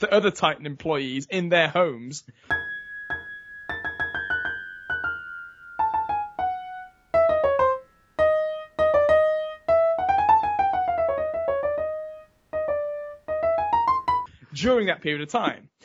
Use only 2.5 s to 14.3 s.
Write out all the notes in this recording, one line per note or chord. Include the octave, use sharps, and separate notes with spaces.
G#6
G#6
A6
G#6
G#6
G6
F#6
G6
F#6
F6
A5
A5
G#5
F#5
E5
D#5
C#5
C5
D#5
D#5
D5
D#5
E5
F#5
G5
G#5
A5
G#5
G5
F#5
F5
E5
C#5
D#5
E5
C#5
D5
D#5
D#5
D5
D#5
E5
G#5
A#5
C6
B5